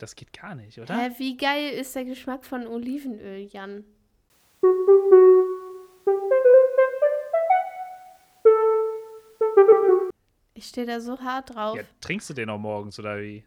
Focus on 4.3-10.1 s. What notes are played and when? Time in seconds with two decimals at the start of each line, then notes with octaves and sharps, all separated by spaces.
4.63 F#4
4.87 G4
5.11 F#4
6.07 G4
6.31 C5
6.45 B4
6.54 C5
6.78 C5
7.02 D5
7.33 E5
7.50 F#5
8.45 A4
9.41 A4
9.57 G4
9.68 A4
9.72 G4
9.83 G4
9.88 F#4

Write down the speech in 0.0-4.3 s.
Das geht gar nicht, oder? Hä, wie geil ist der Geschmack von Olivenöl, Jan?